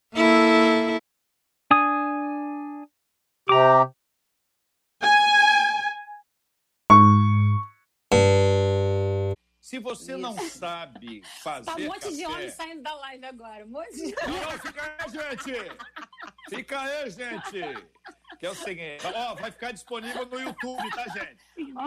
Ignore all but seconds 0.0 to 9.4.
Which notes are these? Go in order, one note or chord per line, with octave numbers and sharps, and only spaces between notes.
A#3 E4 A4
D4 G#5 D#6
C3 G4 A#5 D6
G#5
G#2 C#6
G2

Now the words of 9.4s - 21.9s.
Se você não sabe fazer Tá um monte café... de homem saindo da live agora. Um monte de Não, não, fica aí, gente! Fica aí, gente! Que é o seguinte, ó, vai ficar disponível no YouTube, tá, gente?